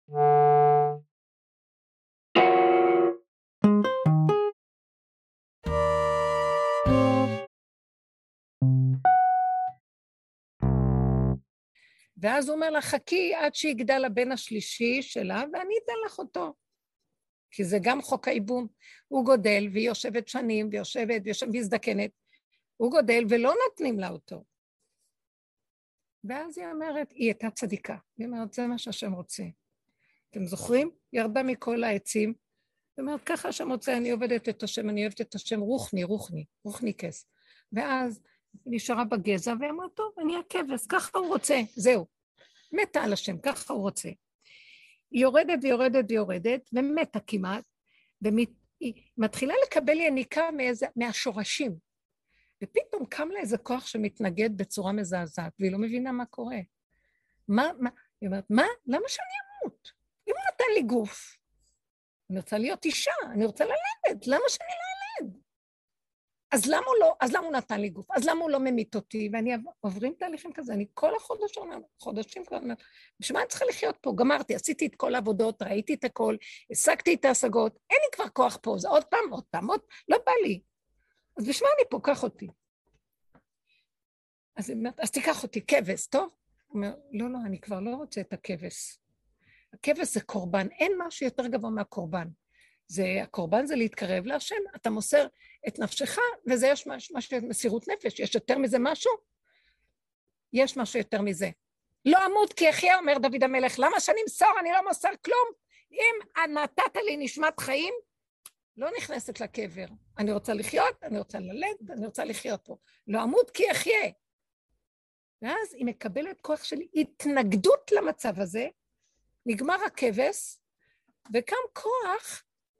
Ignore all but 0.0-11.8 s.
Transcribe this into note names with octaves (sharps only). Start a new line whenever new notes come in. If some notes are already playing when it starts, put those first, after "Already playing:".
D3
F4 F#4 A#4 C#5 F#5
G#3
C5
D#3
G#4
D#2 A#4 D5 B5
A2 A3 C4 G4 C#5
C3
F#5
C2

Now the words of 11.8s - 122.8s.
ואז הוא אומר לה, חכי עד שיגדל הבן השלישי שלה, ואני אתן לך אותו. כי זה גם חוק הייבום. הוא גודל, והיא יושבת שנים, ויושבת, ויושבת, והזדקנת. הוא גודל, ולא נותנים לה אותו. ואז היא אומרת, היא הייתה צדיקה. היא אומרת, זה מה שהשם רוצה. אתם זוכרים? ירדה מכל העצים. היא אומרת, ככה השם רוצה, אני עובדת את השם, אני אוהבת את השם, רוחני, רוחני, רוחני כס. ואז נשארה בגזע, והיא אמרה, טוב, אני הכבש, ככה הוא רוצה, זהו. מתה על השם, ככה הוא רוצה. יורדת ויורדת ויורדת, ומתה כמעט, והיא מתחילה לקבל יניקה מאיזה, מהשורשים. ופתאום קם לה איזה כוח שמתנגד בצורה מזעזעת, והיא לא מבינה מה קורה. מה, מה, היא אומרת, מה? למה שאני אמות? אם הוא נתן לי גוף, אני רוצה להיות אישה, אני רוצה ללדת, למה שאני לא? אז למה הוא לא, אז למה הוא נתן לי גוף? אז למה הוא לא ממית אותי? ואני עוברים תהליכים כזה, אני כל החודשים, חודשים כבר אומרת, בשביל מה אני צריכה לחיות פה? גמרתי, עשיתי את כל העבודות, ראיתי את הכל, השגתי את ההשגות, אין לי כבר כוח פה, זה עוד פעם, עוד פעם, עוד, לא בא לי. אז בשביל מה אני פה? קח אותי. אז היא אומרת, אז תיקח אותי, כבש, טוב? הוא אומר, לא, לא, אני כבר לא רוצה את הכבש. הכבש זה קורבן, אין משהו יותר גבוה מהקורבן. זה, הקורבן זה להתקרב להשם, אתה מוסר את נפשך, וזה יש משהו מסירות נפש, יש יותר מזה משהו? יש משהו יותר מזה. לא אמות כי אחיה, אומר דוד המלך, למה שאני אמסור? אני לא מוסר כלום. אם נתת לי נשמת חיים, לא נכנסת לקבר. אני רוצה לחיות, אני רוצה ללד, אני רוצה לחיות פה. לא אמות כי אחיה. ואז היא מקבלת כוח של התנגדות למצב הזה, נגמר הכבש, וקם כוח